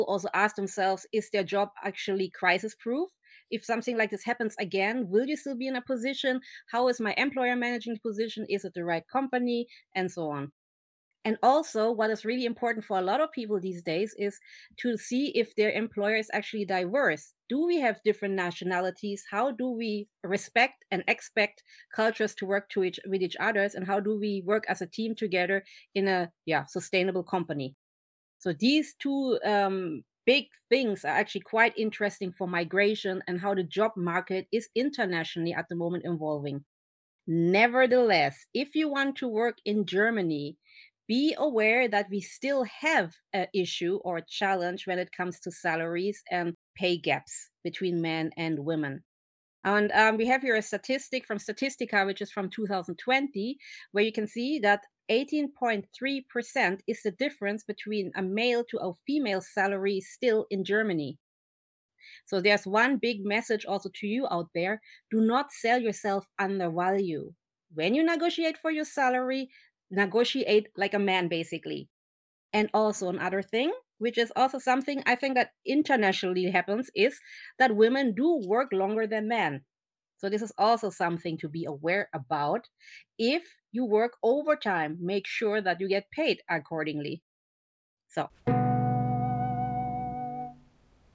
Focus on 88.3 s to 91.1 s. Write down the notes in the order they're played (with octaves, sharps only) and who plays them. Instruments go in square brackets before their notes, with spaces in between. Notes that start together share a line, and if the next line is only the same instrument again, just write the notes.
[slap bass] B1 E3 G3 [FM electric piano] B2 [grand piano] D3 B3 [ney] F#5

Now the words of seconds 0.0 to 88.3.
also ask themselves, is their job actually crisis proof? If something like this happens again, will you still be in a position? How is my employer managing the position? Is it the right company? And so on. And also, what is really important for a lot of people these days is to see if their employer is actually diverse Do we have different nationalities? How do we respect and expect cultures to work to each with each others? And how do we work as a team together in a yeah sustainable company? So these two um, big things are actually quite interesting for migration and how the job market is internationally at the moment evolving. Nevertheless, if you want to work in Germany, be aware that we still have an issue or a challenge when it comes to salaries and pay gaps between men and women. And um, we have here a statistic from Statistica, which is from 2020, where you can see that 18.3% is the difference between a male to a female salary still in Germany. So there's one big message also to you out there. Do not sell yourself under value. When you negotiate for your salary, negotiate like a man, basically. And also another thing, which is also something I think that internationally happens, is that women do work longer than men. So this is also something to be aware about. If you work overtime, make sure that you get paid accordingly. So,